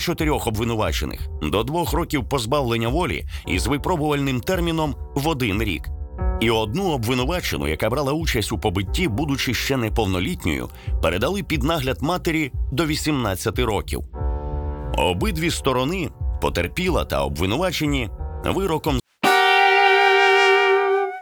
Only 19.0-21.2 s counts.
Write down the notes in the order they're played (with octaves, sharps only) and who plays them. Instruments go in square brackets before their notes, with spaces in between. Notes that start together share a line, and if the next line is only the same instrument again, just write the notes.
[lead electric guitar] G4 [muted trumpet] A#4 [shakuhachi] F#5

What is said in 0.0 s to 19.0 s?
чотирьох обвинувачених до двох років позбавлення волі із випробувальним терміном в один рік. І одну обвинувачену, яка брала участь у побитті, будучи ще неповнолітньою, передали під нагляд матері до 18 років. Обидві сторони, потерпіла та обвинувачені, вироком